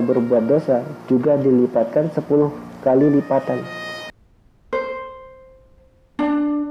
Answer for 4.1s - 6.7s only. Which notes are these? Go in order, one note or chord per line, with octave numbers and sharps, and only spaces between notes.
C5
D4